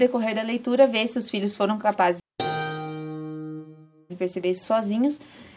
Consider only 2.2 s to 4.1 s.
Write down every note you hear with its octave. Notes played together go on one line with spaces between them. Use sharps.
D#3 G5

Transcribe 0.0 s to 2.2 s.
decorrer da leitura, ver se os filhos foram capazes